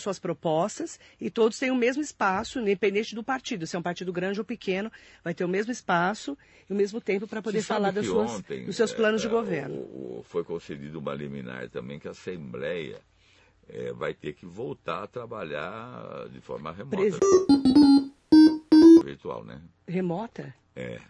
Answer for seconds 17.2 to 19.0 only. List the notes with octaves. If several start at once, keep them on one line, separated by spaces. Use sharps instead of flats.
G4
F#4
C#4
C4
D4
C#4
D#4
D#4
E4